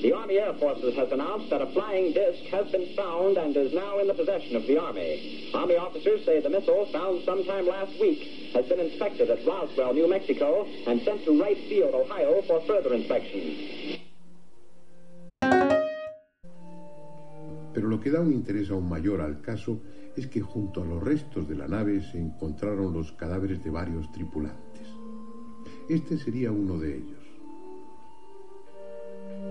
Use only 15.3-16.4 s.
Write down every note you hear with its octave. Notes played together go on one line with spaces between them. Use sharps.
C4
F#4
C#4
D#5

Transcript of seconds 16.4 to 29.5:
Pero lo que da un interés aún mayor al caso es que junto a los restos de la nave se encontraron los cadáveres de varios tripulantes. Este sería uno de ellos.